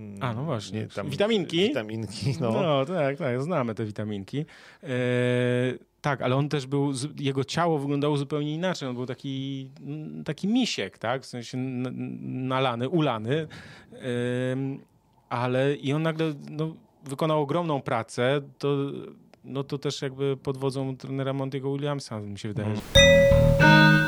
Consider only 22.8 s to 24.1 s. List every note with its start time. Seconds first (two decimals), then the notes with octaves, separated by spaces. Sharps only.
22.95 E1 C#5 B6 D#7
23.31 D#1
23.60 D#3 F#3 G#3 D#4 F#6 G6 E7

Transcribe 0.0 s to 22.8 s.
A, no właśnie. Nie, tam, witaminki. Witaminki, no. No, tak, tak, znamy te witaminki. Y tak, ale on też był, jego ciało wyglądało zupełnie inaczej. On był taki, taki misiek, tak? W sensie nalany, ulany. ale i on nagle no, wykonał ogromną pracę. To, no to też jakby pod wodzą trenera Montiego Williamsa mi się wydaje, mm.